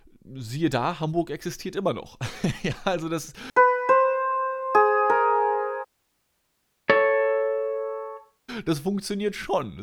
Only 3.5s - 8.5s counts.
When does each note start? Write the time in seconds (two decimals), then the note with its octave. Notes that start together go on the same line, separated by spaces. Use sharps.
3.56 B4
3.89 C5
4.75 G#4
5.10 A#4
6.90 A4 C#5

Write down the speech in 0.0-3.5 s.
siehe da, Hamburg existiert immer noch. ja, also das,